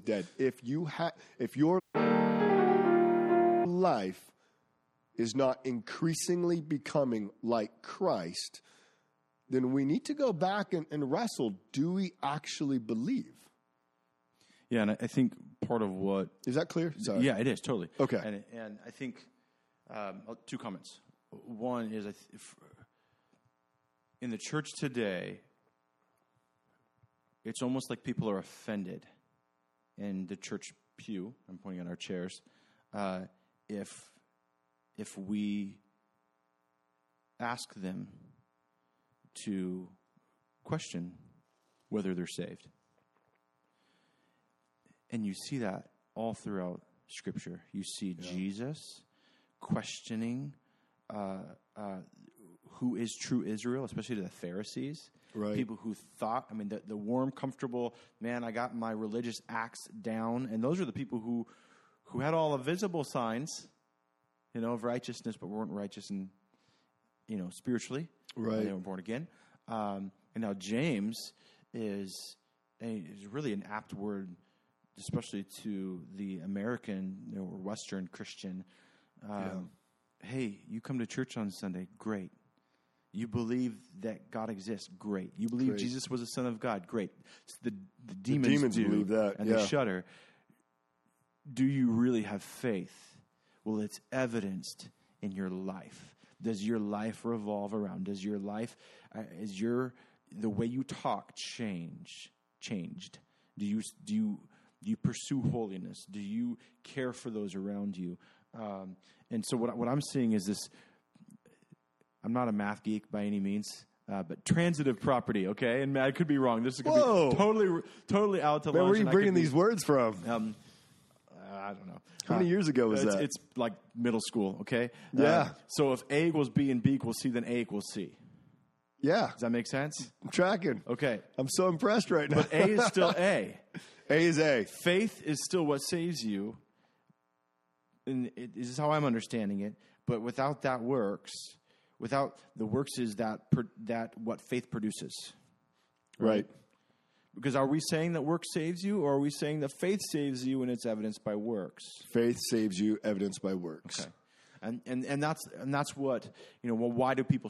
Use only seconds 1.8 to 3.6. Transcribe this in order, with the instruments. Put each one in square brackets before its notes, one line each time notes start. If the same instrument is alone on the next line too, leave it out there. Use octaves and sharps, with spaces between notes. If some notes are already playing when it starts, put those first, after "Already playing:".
[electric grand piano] D#3 G3 A#3 D#4 [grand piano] A4
[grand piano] G#4
G4
F#4
G4
F4
F4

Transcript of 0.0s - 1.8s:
dead. If you ha- if your